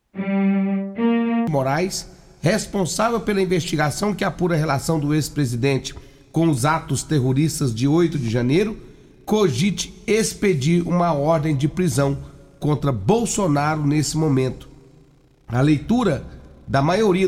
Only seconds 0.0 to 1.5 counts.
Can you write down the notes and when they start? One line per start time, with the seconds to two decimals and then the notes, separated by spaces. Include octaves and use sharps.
0.17 G3
0.98 A#3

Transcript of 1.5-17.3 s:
Moraes, responsável pela investigação que apura a relação do ex-presidente com os atos terroristas de 8 de janeiro, cogite expedir uma ordem de prisão contra Bolsonaro nesse momento. A leitura da maioria